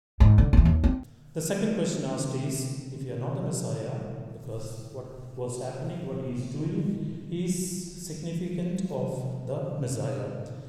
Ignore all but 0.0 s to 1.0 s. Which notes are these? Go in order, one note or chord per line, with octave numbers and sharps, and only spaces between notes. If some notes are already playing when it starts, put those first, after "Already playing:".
G#2
D3
D3 E3
D#2
C4